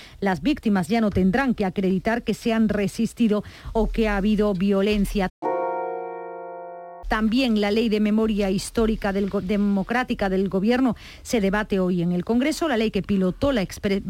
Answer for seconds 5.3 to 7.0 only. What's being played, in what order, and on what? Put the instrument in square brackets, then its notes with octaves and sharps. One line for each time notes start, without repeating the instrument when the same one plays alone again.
[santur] F3 F#4 A#4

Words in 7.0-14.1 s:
También la ley de memoria histórica democrática del Gobierno se debate hoy en el Congreso. La ley que pilotó la ex